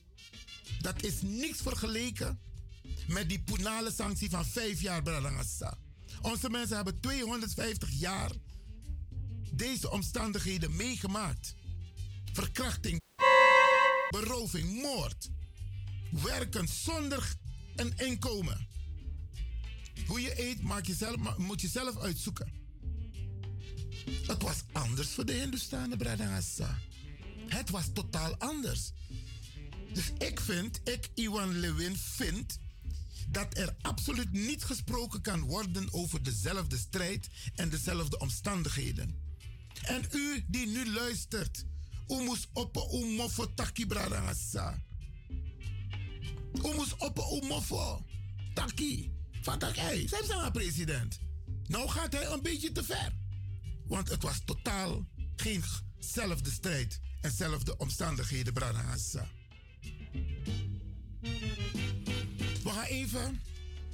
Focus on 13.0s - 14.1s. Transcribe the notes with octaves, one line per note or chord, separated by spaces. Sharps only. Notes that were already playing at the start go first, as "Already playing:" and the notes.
C5 C#5 A#5 B5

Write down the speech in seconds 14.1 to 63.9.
beroving, moord. Werken zonder een inkomen. Hoe je eet maak je zelf, moet je zelf uitzoeken. Het was anders voor de Hindustanen, Bradangasa. Het was totaal anders. Dus ik vind, ik, Iwan Lewin, vind dat er absoluut niet gesproken kan worden over dezelfde strijd en dezelfde omstandigheden. En u die nu luistert, u moest op u mofo taki bradangasa. U moest op u mofo taki. Van tak, hey, zijn ze president. Nou gaat hij een beetje te ver. Want het was totaal geenzelfde strijd en zelfde omstandigheden, bradangasa. Even